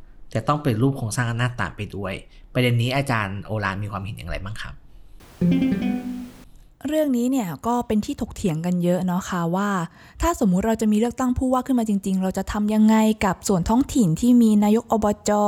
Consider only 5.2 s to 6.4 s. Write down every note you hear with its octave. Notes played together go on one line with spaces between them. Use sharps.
F3
C4
C4
G3
B3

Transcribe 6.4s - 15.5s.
เรื่องนี้เนี่ยก็เป็นที่ถกเถียงกันเยอะเนาะค่ะว่าถ้าสมมุติเราจะมีเลือกตั้งผู้ว่าขึ้นมาจริง ๆ เราจะทำยังไงกับส่วนท้องถิ่นที่มีนายกอบจ